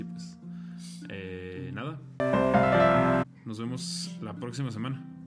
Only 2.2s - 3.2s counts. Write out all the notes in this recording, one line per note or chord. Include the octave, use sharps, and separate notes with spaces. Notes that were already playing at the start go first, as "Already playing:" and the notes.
Already playing: C3 D5
C2 C5
C2 F5
E5
F3 D5
E5
C3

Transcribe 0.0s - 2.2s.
y pues eh, nada,